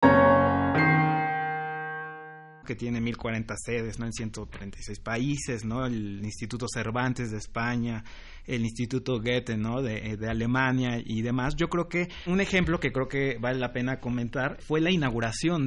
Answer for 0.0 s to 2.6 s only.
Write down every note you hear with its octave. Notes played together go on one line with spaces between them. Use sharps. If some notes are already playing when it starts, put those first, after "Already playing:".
F#1 C#4 C#5 A#5
D#3 C7